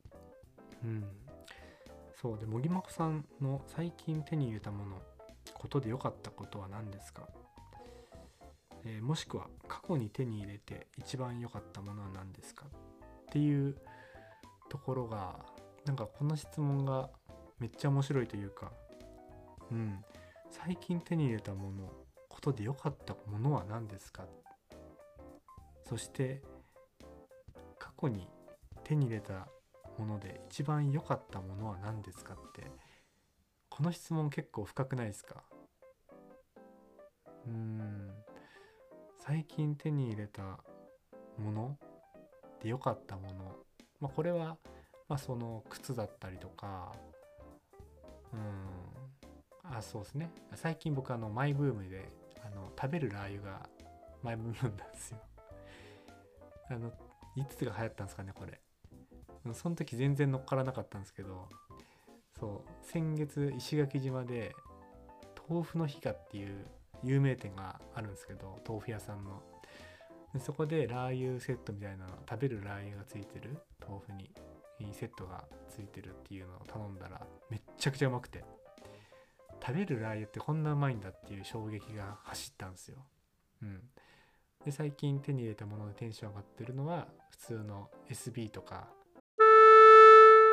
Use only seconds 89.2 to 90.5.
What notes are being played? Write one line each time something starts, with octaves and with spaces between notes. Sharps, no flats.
A4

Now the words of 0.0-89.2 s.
うん。そうでもぎまこさんの最近手に入れたものことで良かったことは何ですか？えー、もしくは過去に手に入れて一番良かったものは何ですか？っていうところがなんかこの質問がめっちゃ面白いというかうん。最近手に入れたものことで良かったものは何ですか？そして過去に手に入れたもので一番良かったものは何ですかってこの質問結構深くないですか？うん。最近手に入れたもので良かったもの、まあ、これは、まあ、その靴だったりとかうん。あそうですね。最近僕あのマイブームであの食べるラー油がマイブームなんですよ。あのいつが流行ったんですかねこれ。その時全然乗っからなかったんですけどそう先月石垣島で豆腐の日かっていう有名店があるんですけど豆腐屋さんの。そこでラー油セットみたいなの食べるラー油がついてる豆腐にセットがついてるっていうのを頼んだらめっちゃくちゃうまくて。食べるラー油ってこんなうまいんだっていう衝撃が走ったんですよ。うん、で最近手に入れたものでテンション上がってるのは普通の SB とか、